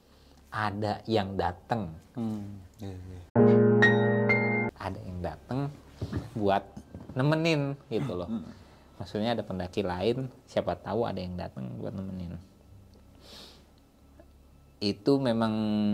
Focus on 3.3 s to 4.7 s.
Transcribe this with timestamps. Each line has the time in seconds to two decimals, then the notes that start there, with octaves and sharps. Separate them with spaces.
3.36 A#2 G#3
3.82 A#6
4.29 C7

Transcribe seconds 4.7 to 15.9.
ada yang datang buat nemenin gitu loh. Hmm. maksudnya ada pendaki lain siapa tahu ada yang datang buat nemenin. Itu memang